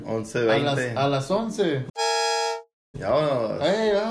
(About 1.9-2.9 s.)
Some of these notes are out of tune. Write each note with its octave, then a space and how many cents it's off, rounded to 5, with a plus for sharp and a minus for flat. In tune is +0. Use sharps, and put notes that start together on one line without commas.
A#4 -25 E5 +5 G#5 +0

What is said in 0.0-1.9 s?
11, A 20. las, a las 11.